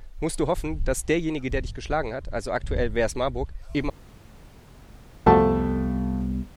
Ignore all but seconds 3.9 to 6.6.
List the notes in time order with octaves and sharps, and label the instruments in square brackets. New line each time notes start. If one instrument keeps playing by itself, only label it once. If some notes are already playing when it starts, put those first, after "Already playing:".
[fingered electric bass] C2 G3 B3 [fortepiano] F2 A3 A5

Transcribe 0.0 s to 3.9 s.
musst du hoffen, dass derjenige, der dich geschlagen hat, also aktuell wäre es Marburg, eben